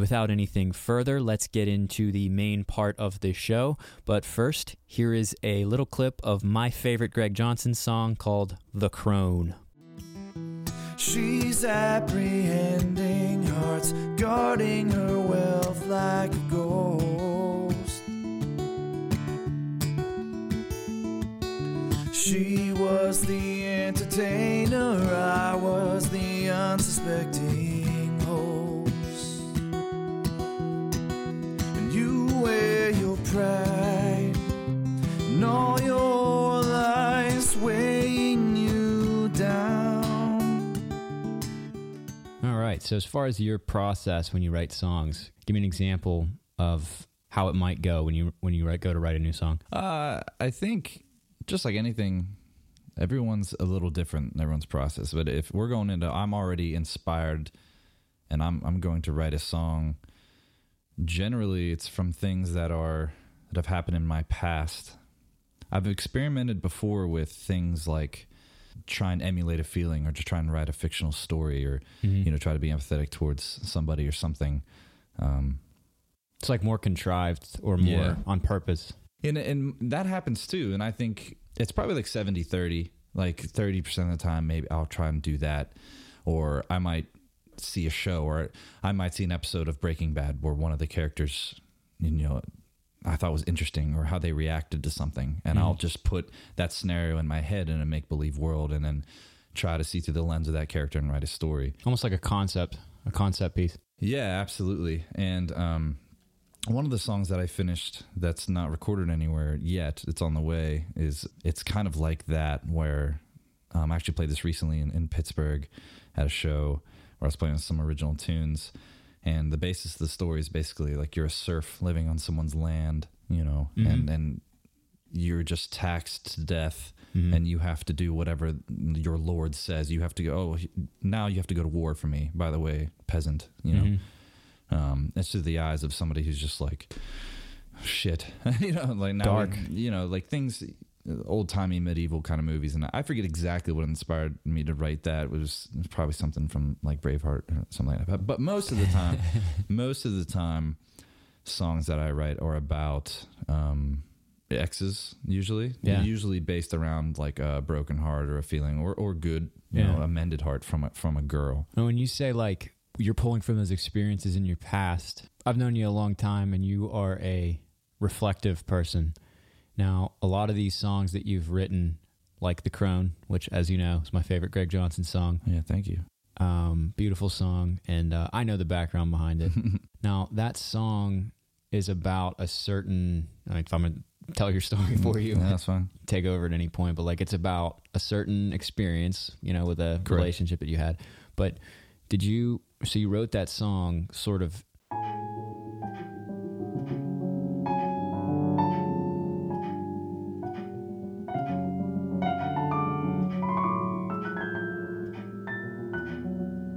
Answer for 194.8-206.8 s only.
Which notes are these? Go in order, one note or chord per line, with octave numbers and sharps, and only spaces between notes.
A2 G#5
G#3
A2
A2
A2
A2
G3 G5
E3
G#2
G3
E3
G#2
C#3
C#3
F#3
F#3
F2
F2
F#3 G#5
F#3
G2
G2
D3
F#3
F3 A5
G#3
F2
F2
G#3
F3
G3 G#5
G2
G2
G3
G2
G3
A#2 F#5
G3
A#2
G3
G3
G3
F#5
C#3 F5
F#2
F#2
G3
G3
F#2
F#5
F#2 F5
D3 F#5
D3 A5
G#3 D6
D3
F#2
F#3
F#3
B5
A2 C6
C#6
A2 D6
F#3
A2
G#3 E6
F3 F#6
G#6
A2 G6
F3 G6
A2
A2
G3
G3
G3
A#2 A6
A#2
A#2
E2 F#6
E2
F#3
F#3